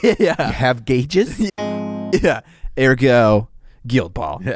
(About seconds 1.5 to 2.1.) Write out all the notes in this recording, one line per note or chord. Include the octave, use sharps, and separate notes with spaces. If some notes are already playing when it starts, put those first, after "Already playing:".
G#2 F3 G#3 C4